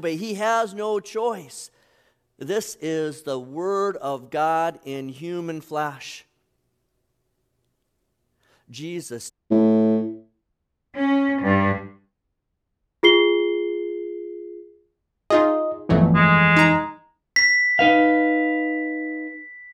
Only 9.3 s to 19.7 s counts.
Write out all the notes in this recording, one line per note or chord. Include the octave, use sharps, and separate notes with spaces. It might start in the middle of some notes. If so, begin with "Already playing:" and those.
A2
C#4
G2
F4 G#4 C7 G7
D#4 F4 G#4 D#5
G1 F2 E3 F#3 A3
G#3
D#4 A#5
B6
D#4 B4 F5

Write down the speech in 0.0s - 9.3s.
obey, he has no choice. This is the Word of God in human flesh. Jesus